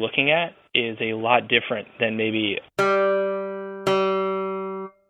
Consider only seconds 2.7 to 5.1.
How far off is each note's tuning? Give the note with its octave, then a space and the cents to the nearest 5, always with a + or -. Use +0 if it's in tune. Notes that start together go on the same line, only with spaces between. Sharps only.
G3 -5
G3 -35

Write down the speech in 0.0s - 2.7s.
looking at is a lot different than maybe